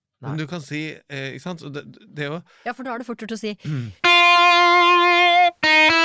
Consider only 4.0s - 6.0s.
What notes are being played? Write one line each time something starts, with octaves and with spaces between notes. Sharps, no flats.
F4
D#4
E4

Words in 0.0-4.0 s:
Nei. Men du kan si eh, Ikke sant? Så det, det jo Ja, for da er det fort gjort å si Mm.